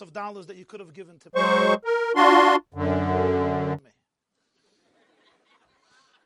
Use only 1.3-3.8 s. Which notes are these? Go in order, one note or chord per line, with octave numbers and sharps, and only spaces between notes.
F#3 G#3 C5 C#6
A#4
D4 F4 F#4 C6
F#2 D3